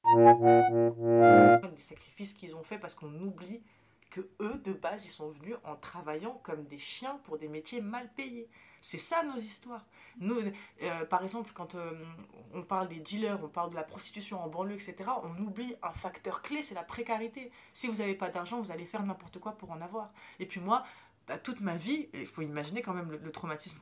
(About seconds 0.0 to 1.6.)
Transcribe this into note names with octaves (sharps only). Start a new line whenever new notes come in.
A#2 A#5
G#5
A#2
F#5
A#2
A#2
G#2 F5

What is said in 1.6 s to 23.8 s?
et des sacrifices qu'ils ont fait parce qu'on oublie que eux, de base, ils sont venus en travaillant comme des chiens pour des métiers mal payés. C'est ça nos histoires. Nous, euh, par exemple, quand euh, on parle des dealers, on parle de la prostitution en banlieue, etc., on oublie un facteur clé, c'est la précarité. Si vous n'avez pas d'argent, vous allez faire n'importe quoi pour en avoir. Et puis moi, bah, toute ma vie, il faut imaginer quand même le, traumatisme.